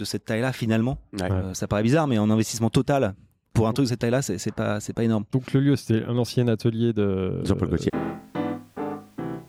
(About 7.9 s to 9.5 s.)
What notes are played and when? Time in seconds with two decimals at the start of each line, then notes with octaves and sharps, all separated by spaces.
7.93 F1 F2 C3 E3 G#3
8.35 G#2 E3 B3 D4
8.76 G#1 G#2 G#3 D4 A4
9.18 D2 C3 E3